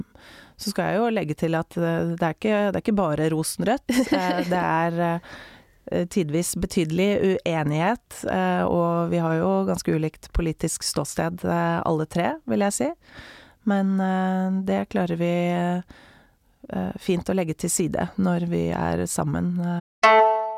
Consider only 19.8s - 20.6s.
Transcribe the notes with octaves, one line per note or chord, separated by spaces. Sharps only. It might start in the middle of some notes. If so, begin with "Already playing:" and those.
A3